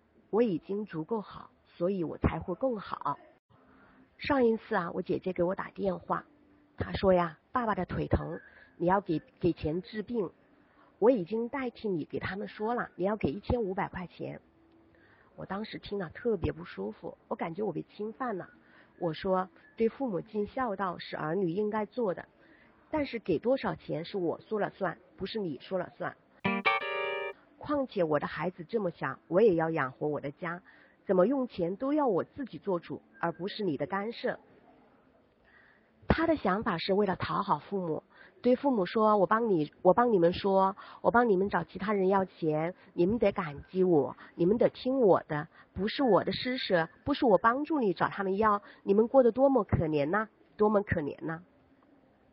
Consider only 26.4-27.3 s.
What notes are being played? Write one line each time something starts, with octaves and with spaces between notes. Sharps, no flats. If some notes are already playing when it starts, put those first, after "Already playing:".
G3 A#3
A4 A#4 C#5 G5 D6
G4 G#4 A#4 C#5 D5